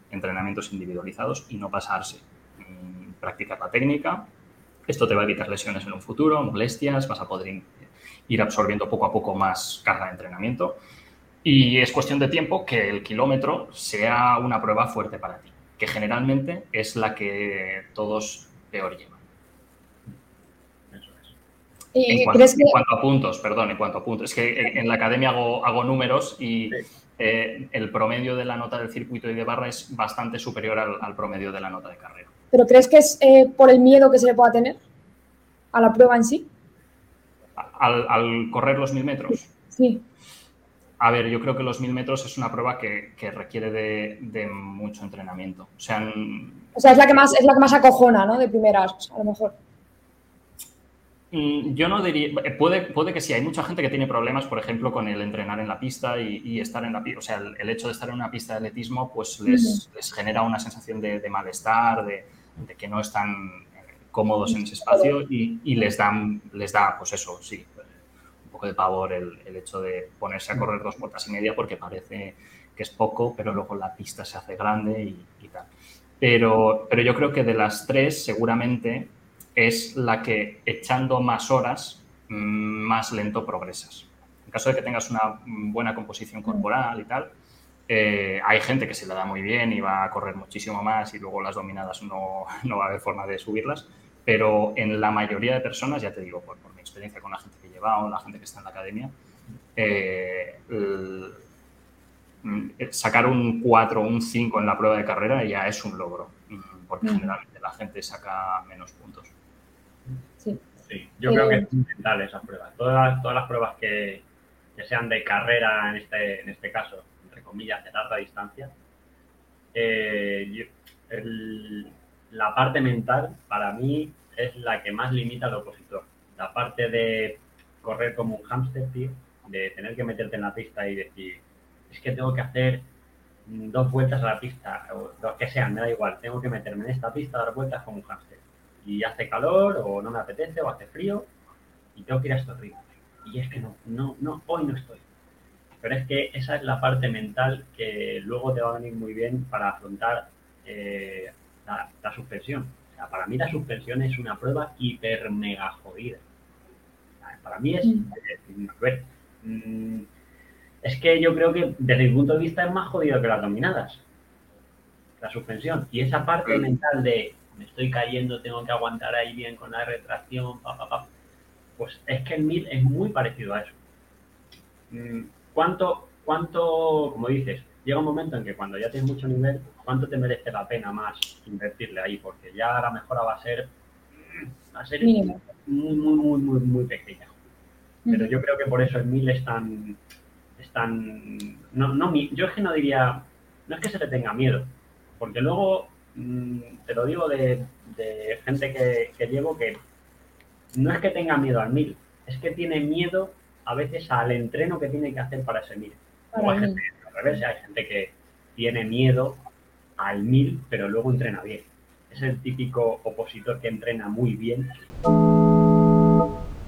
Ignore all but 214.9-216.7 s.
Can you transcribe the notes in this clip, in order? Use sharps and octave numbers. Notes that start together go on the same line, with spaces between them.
E3 A3 D4 G#4